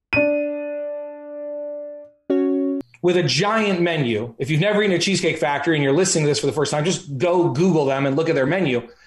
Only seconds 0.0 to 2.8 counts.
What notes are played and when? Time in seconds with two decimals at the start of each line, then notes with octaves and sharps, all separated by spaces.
0.13 D4 D#7
2.30 C#4 F#4 C#5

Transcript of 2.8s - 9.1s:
with a giant menu. If you've never eaten a Cheesecake Factory and you're listening to this for the first time, just go Google them and look at their menu.